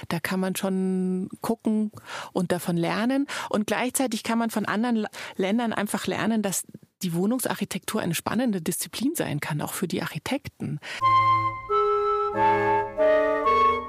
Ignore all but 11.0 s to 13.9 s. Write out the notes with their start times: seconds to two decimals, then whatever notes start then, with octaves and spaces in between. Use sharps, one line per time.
11.01 A2 C6
11.70 G#4 E6
12.33 A2 G#3 G#4 C#5 A5
12.98 D4 A4 D5 D#5
13.44 E2 A4 A#4 C#6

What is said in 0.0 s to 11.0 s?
Da kann man schon gucken und davon lernen. Und gleichzeitig kann man von anderen Ländern einfach lernen, dass die Wohnungsarchitektur eine spannende Disziplin sein kann, auch für die Architekten.